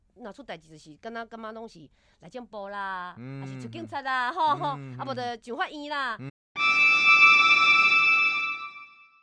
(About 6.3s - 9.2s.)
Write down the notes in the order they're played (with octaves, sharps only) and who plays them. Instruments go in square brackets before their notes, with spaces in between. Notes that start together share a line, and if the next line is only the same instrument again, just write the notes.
[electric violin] D6 E6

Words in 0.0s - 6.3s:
拿出代志就是，敢若感觉拢是来政部啦，还是出警察啦，吼吼，啊不的就法院啦。